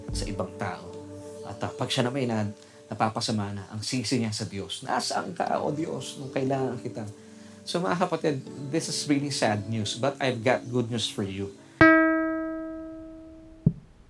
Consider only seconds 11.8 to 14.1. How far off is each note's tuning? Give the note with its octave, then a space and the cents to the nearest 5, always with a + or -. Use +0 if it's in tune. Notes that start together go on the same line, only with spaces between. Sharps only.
E4 -45